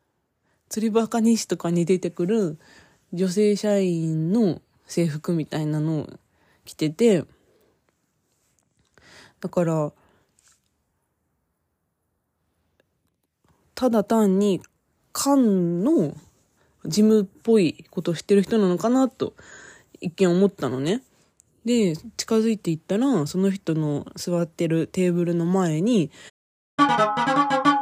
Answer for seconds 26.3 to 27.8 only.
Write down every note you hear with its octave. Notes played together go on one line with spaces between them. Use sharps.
C#4
A#3
G#3
A#3
C4
C#4
C4
C#4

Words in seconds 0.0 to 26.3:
釣りバカ西とかに出てくる女性社員の制服みたいなのを着てて、だから、ただ単に官の事務っぽいことをしてる人なのかなと一見思ったのね。で、近づいていったら、その人の座ってるテーブルの前に、